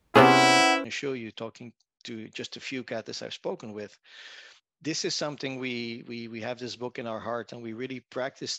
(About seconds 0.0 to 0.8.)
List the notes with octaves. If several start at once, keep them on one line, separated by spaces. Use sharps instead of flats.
C3 B3 C#4 E4 G#4 B4 C5 F#5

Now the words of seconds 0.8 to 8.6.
assure you, talking to just a few cats I've spoken with, this is something we we we have this book in our heart and we really practice